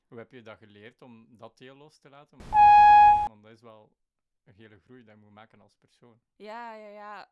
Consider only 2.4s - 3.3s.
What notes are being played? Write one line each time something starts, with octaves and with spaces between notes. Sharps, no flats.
G#5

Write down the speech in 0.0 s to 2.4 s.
Hoe heb je dat geleerd om dat deel los te laten?